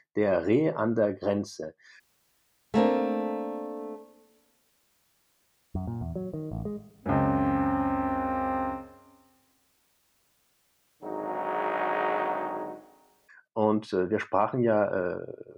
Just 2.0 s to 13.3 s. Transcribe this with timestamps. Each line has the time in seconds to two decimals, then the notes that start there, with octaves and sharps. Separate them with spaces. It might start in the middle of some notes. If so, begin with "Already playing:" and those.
2.74 A3 A#3 C4 D4
5.75 F#2
5.87 A#2
6.01 E2
6.15 F#3
6.34 D#3
6.51 A1
6.65 G#3
7.06 C#2 F#2 C4
11.02 G#1 D3 F#3 D#4 G#4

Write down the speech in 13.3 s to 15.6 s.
Und äh, wir sprachen ja äh,